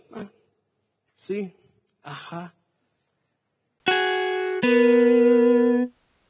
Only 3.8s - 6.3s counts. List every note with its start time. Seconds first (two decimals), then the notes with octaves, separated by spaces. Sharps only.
3.88 F#4 G#4
4.63 B3 A#4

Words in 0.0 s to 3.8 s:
ah, sí, ajá,